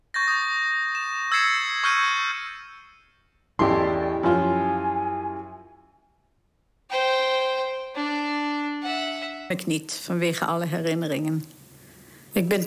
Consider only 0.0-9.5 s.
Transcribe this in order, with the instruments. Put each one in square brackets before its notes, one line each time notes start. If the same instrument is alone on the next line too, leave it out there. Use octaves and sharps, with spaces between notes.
[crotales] C#6 G6 A6 A#6
D#6 G6
E7
E6 G#6 A6 C7 C#7 E7
C#6 E6 F6 G6 C#7 D#7
[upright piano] A1 E2 A4 [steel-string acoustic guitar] E4 G4 [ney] D5 [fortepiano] C6
[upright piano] F#2 C#5 C6 [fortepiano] F3 F4 [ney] G#5
[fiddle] C5 G5
D4
E5 F#5